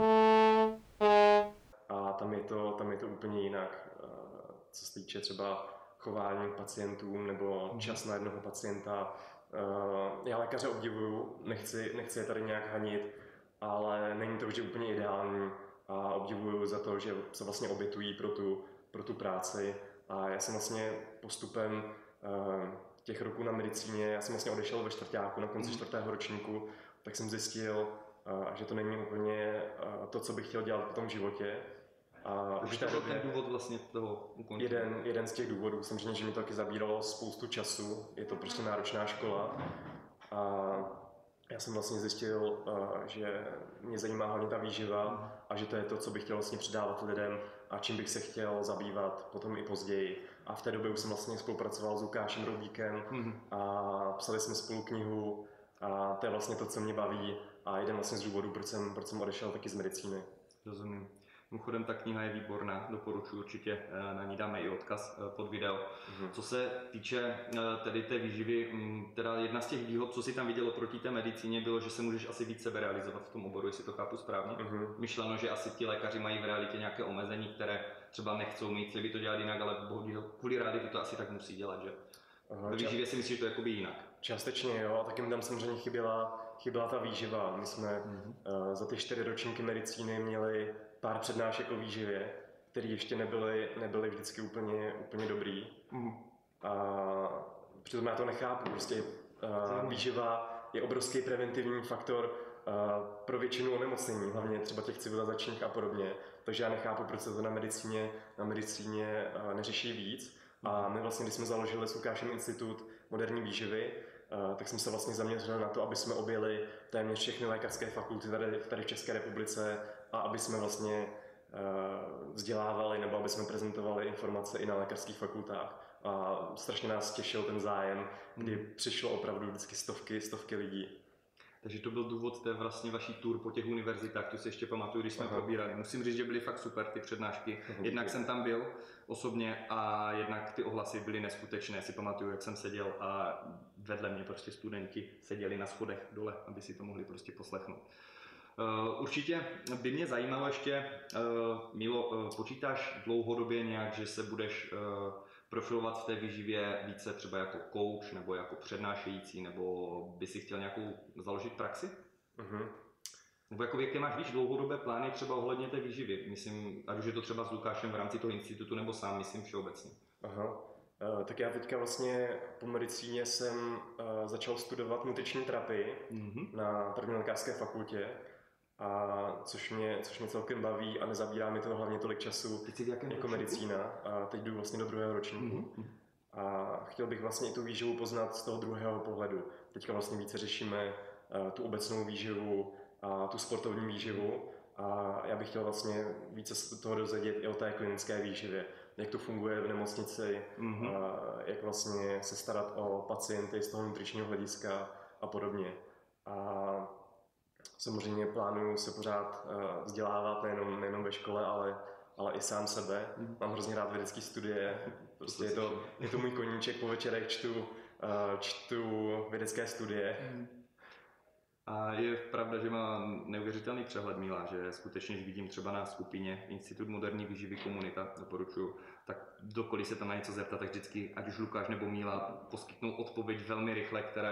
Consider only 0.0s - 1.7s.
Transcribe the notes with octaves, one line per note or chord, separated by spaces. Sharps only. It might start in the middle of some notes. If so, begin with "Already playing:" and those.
Already playing: A3
G#3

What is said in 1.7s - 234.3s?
a tam je to, tam je to úplně jinak, eh, co se týče třeba chování k pacientům nebo čas na jednoho pacienta. Eh, Já lékaře obdivuju, nechci, nechci je tady nějak hanit, ale není to vždy úplně ideální a obdivuju za to, že se vlastně obětují pro tu, pro tu práci. A já jsem vlastně postupem eh, těch roků na medicíně, já jsem vlastně odešel ve čtvrtáku, na konci čtvrtého ročníku, tak jsem zjistil, eh, že to není úplně to, co bych chtěl dělat v tom životě. A už to byl ten důvod vlastně toho ukončení. Jeden, jeden z těch důvodů, samozřejmě, že mi to taky zabíralo spoustu času, je to prostě náročná škola. A já jsem vlastně zjistil, že mě zajímá hlavně ta výživa a že to je to, co bych chtěl vlastně předávat lidem a čím bych se chtěl zabývat potom i později. A v té době už jsem vlastně spolupracoval s Lukášem Roubíkem Mhm. a psali jsme spolu knihu a to je vlastně to, co mě baví a jeden vlastně z důvodů, proč jsem, proč jsem odešel taky z medicíny. Rozumím. Mimochodem, ta kniha je výborná, doporučuji určitě, eh, na ní dáme i odkaz eh, pod video. Mhm. Co se týče eh, tedy té výživy, mm, teda jedna z těch výhod, co si tam viděl proti té medicíně, bylo, že se můžeš asi víc realizovat v tom oboru, jestli to chápu správně. Mhm. Myšleno, že asi ti lékaři mají v realitě nějaké omezení, které třeba nechcou mít, chtěli by to dělat jinak, ale bohužel kvůli reality to asi tak musí dělat, že? Ve výživě si myslím, že to je jakoby jinak. Částečně jo, a taky mi tam samozřejmě chyběla, chyběla ta výživa. My jsme Mhm. uh, za ty čtyři ročníky medicíny měli pár přednášek o výživě, které ještě nebyly, nebyly vždycky úplně, úplně dobrý. Mhm. A přitom já to nechápu, prostě uh, výživa je obrovský preventivní faktor uh, pro většinu onemocnění, hlavně třeba těch civilizačních a podobně. Takže já nechápu, proč se to na medicíně, na medicíně uh, neřeší víc. A my vlastně, když jsme založili s Lukášem Institut moderní výživy, tak jsme se vlastně zaměřili na to, aby jsme objeli téměř všechny lékařské fakulty tady, tady v České republice a aby jsme vlastně eh, vzdělávali nebo aby jsme prezentovali informace i na lékařských fakultách. A strašně nás těšil ten zájem, kdy přišlo opravdu vždycky stovky, stovky lidí. Takže to byl důvod té vlastně vaší tour po těch univerzitách, to si ještě pamatuju, když jsme Aha. probírali. Musím říct, že byly fakt super ty přednášky. Jednak jsem tam byl osobně a jednak ty ohlasy byly neskutečné. Si pamatuju, jak jsem seděl a vedle mě prostě studenti seděli na schodech dole, aby si to mohli prostě poslechnout. Uh, určitě by mě zajímalo ještě, uh, Milo, uh, počítáš dlouhodobě nějak, že se budeš profilovat v té výživě více třeba jako coach nebo jako přednášející, nebo by si chtěl nějakou založit praxi? Uh-huh. Nebo jako jaké máš víš dlouhodobé plány třeba ohledně té výživy? Myslím, ať už je to třeba s Lukášem v rámci toho institutu, nebo sám, myslím všeobecně. Aha. Uh, tak já teďka vlastně po medicíně jsem uh, začal studovat nutriční terapii uh-huh. na první lékařské fakultě a což mě, což mě celkem baví a nezabírá mi to hlavně tolik času jako ročníku? medicína. A teď jdu vlastně do druhého ročníku. Mm-hmm. A chtěl bych vlastně i tu výživu poznat z toho druhého pohledu. Teďka vlastně více řešíme uh, tu obecnou výživu a tu sportovní výživu. A já bych chtěl vlastně více z toho dozvědět i o té klinické výživě. Jak to funguje v nemocnici, mm-hmm. a jak vlastně se starat o pacienty z toho nutričního hlediska a podobně. A Samozřejmě plánuju se pořád uh, vzdělávat nejenom, nejenom ve škole, ale, ale i sám sebe. Mm. Mám hrozně rád vědecké studie, prostě je to, je to můj koníček, po večerech čtu, uh, čtu vědecké studie. Mm. A je pravda, že má neuvěřitelný přehled Míla, že skutečně, když vidím třeba na skupině Institut moderní výživy komunita, doporučuju, tak dokoliv se tam na něco zeptat, tak vždycky, ať už Lukáš nebo Míla, poskytnou odpověď velmi rychle, která